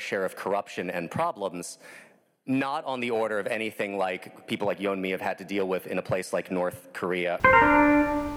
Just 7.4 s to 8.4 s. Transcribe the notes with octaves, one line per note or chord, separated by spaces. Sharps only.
C5
A#4
D4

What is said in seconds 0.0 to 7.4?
share of corruption and problems not on the order of anything like people like Yeonmi have had to deal with in a place like North Korea.